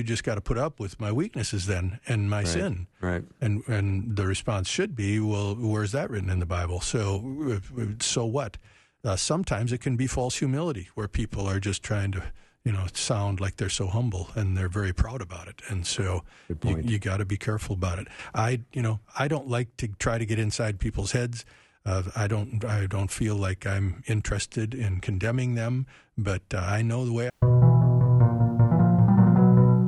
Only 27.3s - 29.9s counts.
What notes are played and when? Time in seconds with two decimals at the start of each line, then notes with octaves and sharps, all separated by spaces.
27.42 B2
27.62 B2 E3
27.81 B2
28.01 B2
28.20 A#2
28.40 A#2
28.59 A#2
28.71 E3
28.79 A#2 F3
28.98 A#2
29.08 G3
29.17 A#2 F#3
29.27 F3
29.36 B2 F#3
29.57 B2